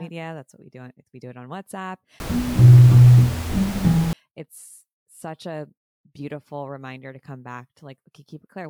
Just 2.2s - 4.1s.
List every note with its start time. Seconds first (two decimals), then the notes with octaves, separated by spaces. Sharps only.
2.29 B3
2.55 G#2 B2
2.91 B2
3.18 E2
3.53 G3 G#3
3.84 D#3 E3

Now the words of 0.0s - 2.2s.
media. That's what we do. We do it on WhatsApp.